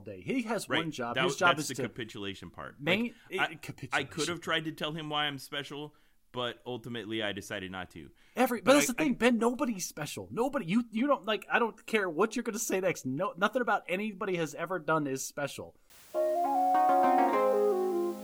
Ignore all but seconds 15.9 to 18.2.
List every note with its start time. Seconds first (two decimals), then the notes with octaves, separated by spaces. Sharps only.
16.14 C#4 F4 D#5
16.35 F5
16.44 C#4 F4 G#5
16.55 F#5
16.74 D#4 F#4
16.89 C#4 F4
17.03 C4 D#4
17.18 A#3 C#4
17.28 A#3
17.32 G#3 C4 C5
17.53 G#4
17.72 F#4
17.92 F4